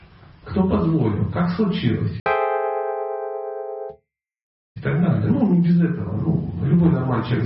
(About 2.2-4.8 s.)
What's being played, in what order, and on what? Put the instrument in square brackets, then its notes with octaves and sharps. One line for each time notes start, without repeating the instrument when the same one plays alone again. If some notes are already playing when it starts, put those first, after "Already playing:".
[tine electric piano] G#4 A4 C5 E5 G5 G#5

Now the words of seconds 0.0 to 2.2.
Кто позволил? Как случилось?